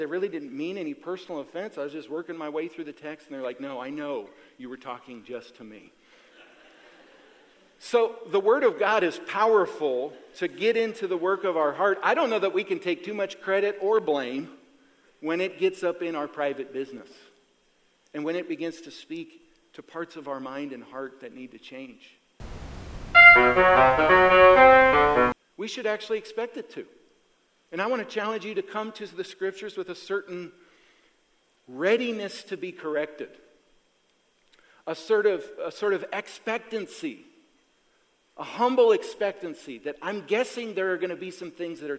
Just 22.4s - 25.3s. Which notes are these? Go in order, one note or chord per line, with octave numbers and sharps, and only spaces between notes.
F5
B2
F#3
C3
D#3
F#3
F#3
C4
D3
B2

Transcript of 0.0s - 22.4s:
I really didn't mean any personal offense. I was just working my way through the text, and they're like, No, I know you were talking just to me. So, the Word of God is powerful to get into the work of our heart. I don't know that we can take too much credit or blame when it gets up in our private business and when it begins to speak to parts of our mind and heart that need to change.